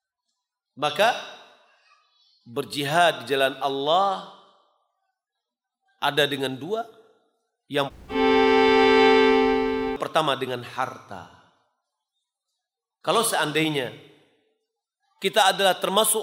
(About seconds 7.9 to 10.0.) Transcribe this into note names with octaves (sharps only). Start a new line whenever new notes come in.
C4 G4 A4